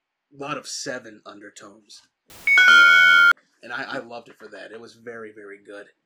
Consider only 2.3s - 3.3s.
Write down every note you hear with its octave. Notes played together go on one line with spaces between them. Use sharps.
C#7
F#6
F6